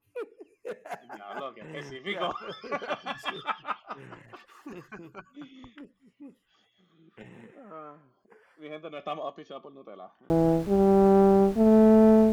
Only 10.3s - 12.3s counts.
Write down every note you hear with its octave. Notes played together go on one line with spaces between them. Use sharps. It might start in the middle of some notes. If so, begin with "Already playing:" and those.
Already playing: E3
G3
A3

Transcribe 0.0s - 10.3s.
Diablo, qué específico. Ah, Mi gente, no estamos auspiciados por Nutella.